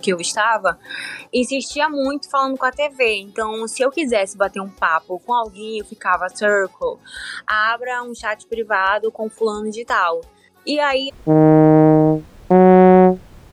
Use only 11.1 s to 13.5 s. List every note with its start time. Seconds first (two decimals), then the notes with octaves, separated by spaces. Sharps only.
11.28 D#3
12.51 F#3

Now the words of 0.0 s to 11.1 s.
que eu estava, insistia muito falando com a TV. Então, se eu quisesse bater um papo com alguém, eu ficava circle, abra um chat privado com fulano de tal. E aí